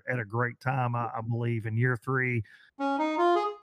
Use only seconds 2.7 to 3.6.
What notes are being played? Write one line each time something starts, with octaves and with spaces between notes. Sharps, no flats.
C#4
D#4
F4
G#4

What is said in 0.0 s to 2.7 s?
at a great time. I, I believe in year three,